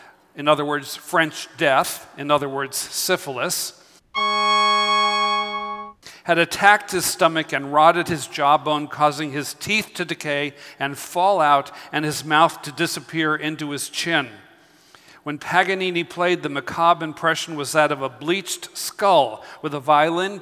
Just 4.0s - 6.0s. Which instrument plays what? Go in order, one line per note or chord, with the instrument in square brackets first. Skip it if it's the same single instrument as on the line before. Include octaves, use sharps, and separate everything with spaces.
[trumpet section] G#3 G#5 C#6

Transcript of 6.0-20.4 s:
had attacked his stomach and rotted his jawbone, causing his teeth to decay and fall out and his mouth to disappear into his chin. When Paganini played, the macabre impression was that of a bleached skull with a violin